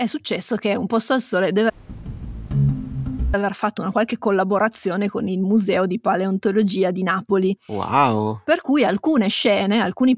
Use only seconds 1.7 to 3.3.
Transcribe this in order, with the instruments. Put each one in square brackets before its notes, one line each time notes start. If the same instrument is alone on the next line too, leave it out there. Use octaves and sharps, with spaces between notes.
[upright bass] A1
E1
A1
C#2
C4
C3
C4
B1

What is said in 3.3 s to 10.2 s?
aver fatto una qualche collaborazione con il Museo di Paleontologia di Napoli. Wow! Per cui alcune scene, alcuni